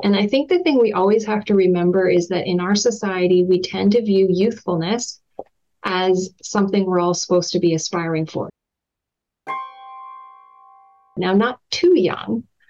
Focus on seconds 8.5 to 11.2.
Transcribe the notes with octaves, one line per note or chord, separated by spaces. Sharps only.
G5 C6 C#6